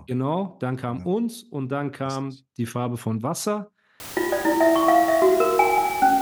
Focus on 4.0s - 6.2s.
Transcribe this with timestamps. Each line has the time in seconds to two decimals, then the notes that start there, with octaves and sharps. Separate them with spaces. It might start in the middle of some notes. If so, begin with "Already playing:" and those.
4.17 F4
4.32 D5
4.45 E4
4.60 E5
4.76 C#6
4.88 F5
5.08 E5
5.22 F#4
5.40 A#4
5.59 G#5
5.78 G#5
6.02 C#4